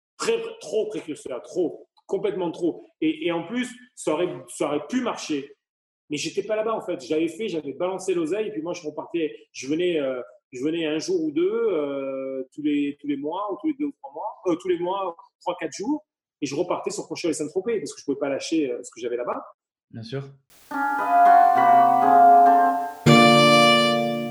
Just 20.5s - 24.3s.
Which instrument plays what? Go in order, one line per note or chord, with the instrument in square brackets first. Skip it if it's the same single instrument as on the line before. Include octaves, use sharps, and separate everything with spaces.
[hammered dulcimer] C#4 D4
B4 D#5 F5
F#4 C#5 D5 C6
C3 A#3 F#4 B5
D3 C4 G#4 F5
C4 A4
[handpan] D3 A#3 F4 [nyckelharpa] D5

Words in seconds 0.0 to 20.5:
Très, trop précurseur, trop, complètement trop. Et, et en plus, ça aurait, ça aurait pu marcher. Mais j'étais pas là-bas en fait. J'avais fait, j'avais balancé l'oseille et puis moi je repartais. Je venais, euh, je venais un jour ou deux euh, tous les tous les mois ou tous les deux ou trois mois, euh, tous les mois trois quatre jours et je repartais sur Conchal et Saint-Tropez parce que je pouvais pas lâcher ce que j'avais là-bas. Bien sûr.